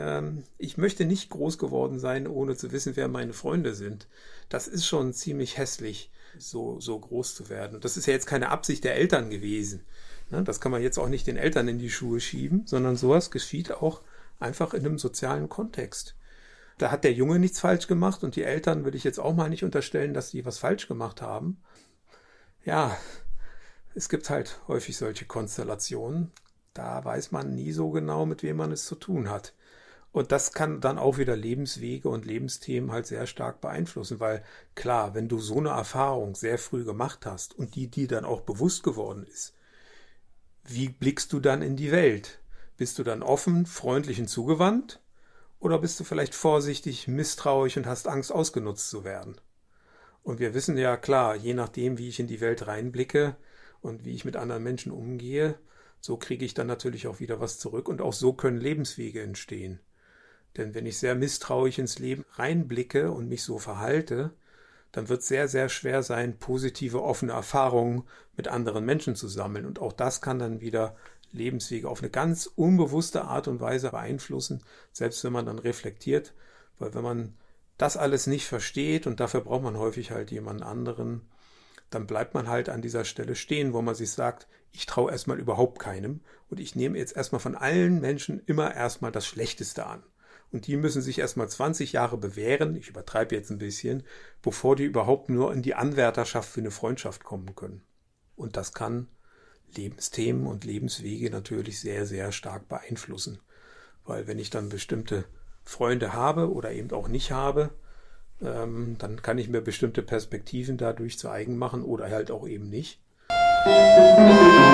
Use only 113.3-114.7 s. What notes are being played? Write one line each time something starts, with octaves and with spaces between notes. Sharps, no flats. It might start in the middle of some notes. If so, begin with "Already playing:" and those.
Already playing: F5
G3 E5
F#3
G#3
G3 C5
F3
C#3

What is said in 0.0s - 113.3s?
Ähm, ich möchte nicht groß geworden sein, ohne zu wissen, wer meine Freunde sind. Das ist schon ziemlich hässlich, so, so groß zu werden. Und das ist ja jetzt keine Absicht der Eltern gewesen. Ne, das kann man jetzt auch nicht den Eltern in die Schuhe schieben, sondern sowas geschieht auch einfach in einem sozialen Kontext. Da hat der Junge nichts falsch gemacht und die Eltern will ich jetzt auch mal nicht unterstellen, dass die was falsch gemacht haben. Ja, es gibt halt häufig solche Konstellationen. Da weiß man nie so genau, mit wem man es zu tun hat. Und das kann dann auch wieder Lebenswege und Lebensthemen halt sehr stark beeinflussen, weil klar, wenn du so eine Erfahrung sehr früh gemacht hast und die, die dann auch bewusst geworden ist, wie blickst du dann in die Welt? Bist du dann offen, freundlich und zugewandt? Oder bist du vielleicht vorsichtig, misstrauisch und hast Angst, ausgenutzt zu werden? Und wir wissen ja klar, je nachdem, wie ich in die Welt reinblicke und wie ich mit anderen Menschen umgehe, so kriege ich dann natürlich auch wieder was zurück und auch so können Lebenswege entstehen. Denn wenn ich sehr misstrauisch ins Leben reinblicke und mich so verhalte, dann wird sehr, sehr schwer sein, positive, offene Erfahrungen mit anderen Menschen zu sammeln. Und auch das kann dann wieder Lebenswege auf eine ganz unbewusste Art und Weise beeinflussen, selbst wenn man dann reflektiert. Weil wenn man das alles nicht versteht und dafür braucht man häufig halt jemanden anderen, dann bleibt man halt an dieser Stelle stehen, wo man sich sagt, ich traue erstmal überhaupt keinem und ich nehme jetzt erstmal von allen Menschen immer erstmal das Schlechteste an. Und die müssen sich erstmal 20 Jahre bewähren, ich übertreibe jetzt ein bisschen, bevor die überhaupt nur in die Anwärterschaft für eine Freundschaft kommen können. Und das kann Lebensthemen und Lebenswege natürlich sehr, sehr stark beeinflussen. Weil wenn ich dann bestimmte Freunde habe oder eben auch nicht habe, ähm, dann kann ich mir bestimmte Perspektiven dadurch zu eigen machen oder halt auch eben nicht.